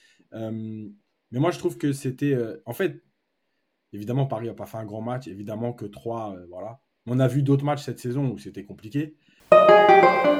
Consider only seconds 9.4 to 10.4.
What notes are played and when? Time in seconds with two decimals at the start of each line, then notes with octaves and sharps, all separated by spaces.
9.52 D#5
9.68 G#4
9.89 G4
10.03 C5
10.24 D4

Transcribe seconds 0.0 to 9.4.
mais moi, je trouve que c'était. en fait, Évidemment, Paris n'a pas fait un grand match. Évidemment que 3, euh, voilà. On a vu d'autres matchs cette saison où c'était compliqué.